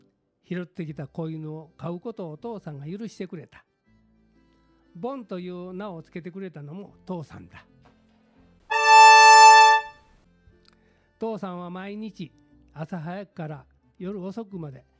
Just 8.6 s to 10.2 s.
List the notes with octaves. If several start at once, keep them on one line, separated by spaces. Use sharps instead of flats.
A4 D5 A5